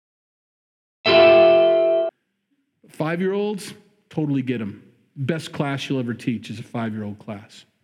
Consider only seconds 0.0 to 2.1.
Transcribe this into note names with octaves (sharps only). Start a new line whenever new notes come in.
F4 G4 A4 E5